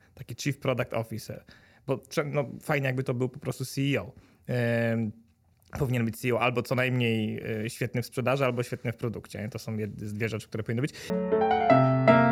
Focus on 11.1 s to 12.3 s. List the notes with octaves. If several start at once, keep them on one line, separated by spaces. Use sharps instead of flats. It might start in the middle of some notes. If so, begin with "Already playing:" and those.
Already playing: F#3 A3
A3
G5
F#5
F5
C3 E5
A#3 E5